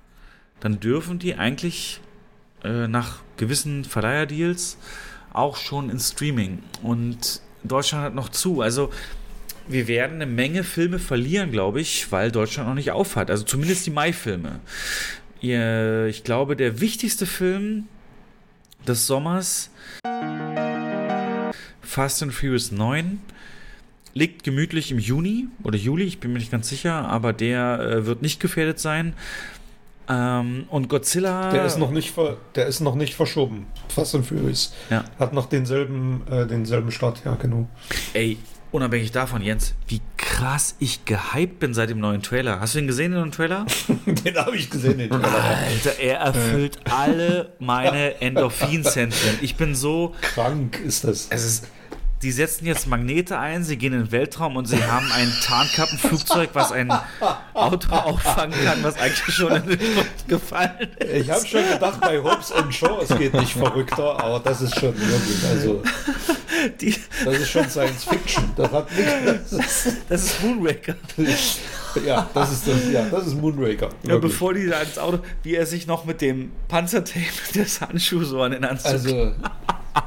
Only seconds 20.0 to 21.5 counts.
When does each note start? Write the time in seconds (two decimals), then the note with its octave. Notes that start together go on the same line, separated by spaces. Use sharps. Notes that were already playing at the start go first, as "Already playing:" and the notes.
20.04 A#3 F#5
20.22 D#3
20.40 D#3
20.57 A#3 D#5
20.75 D#3
20.92 G3
21.09 G3 F#5
21.27 A#3